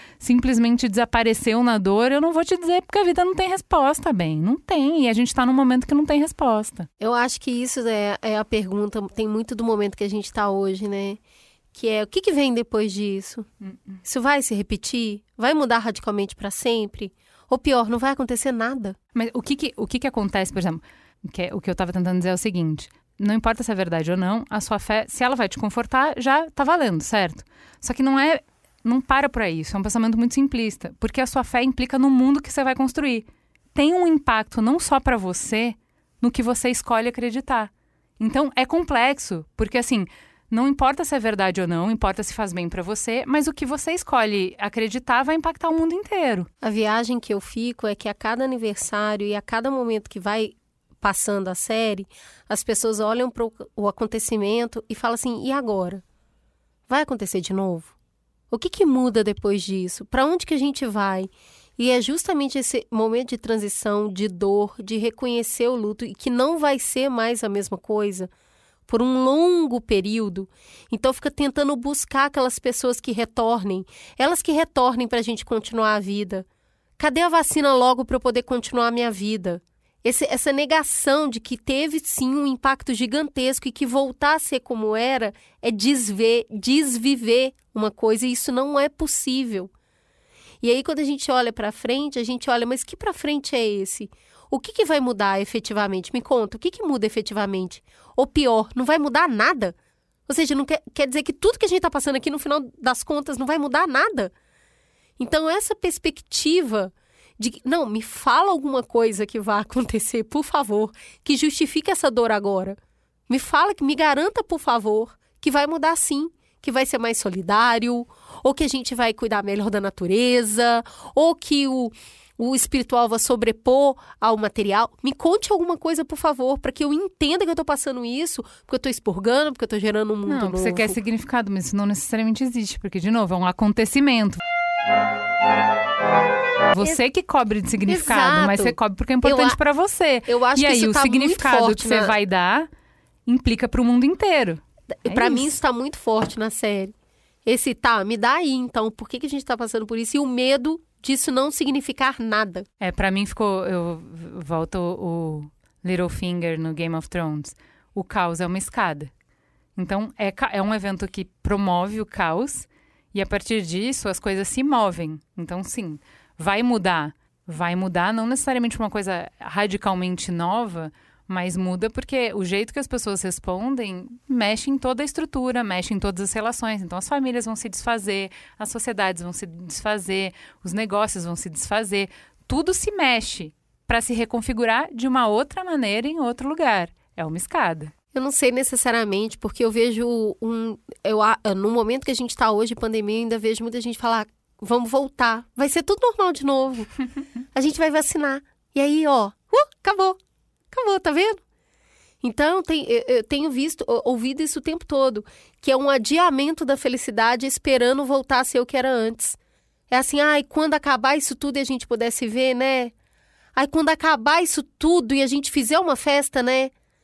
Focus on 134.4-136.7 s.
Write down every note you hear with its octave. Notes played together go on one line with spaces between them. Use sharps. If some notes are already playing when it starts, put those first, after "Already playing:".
Already playing: F5
G#5
A2 G#3 C4 F5
A2 G#3 C4 A5
G#5
A5
E5
D5
C3 E3 G#3 B3 C5
B4
C5
B4
C3 E3 G#3 B3 D5